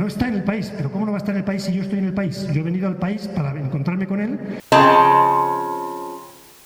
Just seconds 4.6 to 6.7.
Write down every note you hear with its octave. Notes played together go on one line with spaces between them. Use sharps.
C#3 F3 C4 D#5 A5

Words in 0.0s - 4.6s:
No está en el país. Pero ¿cómo no va a estar en el país si yo estoy en el país? Yo he venido al país para encontrarme con él